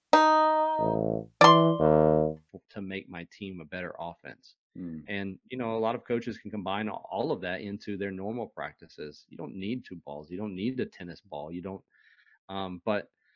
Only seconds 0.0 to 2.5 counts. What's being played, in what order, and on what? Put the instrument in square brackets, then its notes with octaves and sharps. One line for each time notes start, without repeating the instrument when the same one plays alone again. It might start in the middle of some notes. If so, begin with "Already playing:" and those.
[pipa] D#4
[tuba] A1
[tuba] E3 [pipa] D5 C6
[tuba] D#2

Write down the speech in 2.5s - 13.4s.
to make my team a better offense. Mm. And, you know, a lot of coaches can combine all of that into their normal practices. You don't need two balls. You don't need a tennis ball. You don't, um, but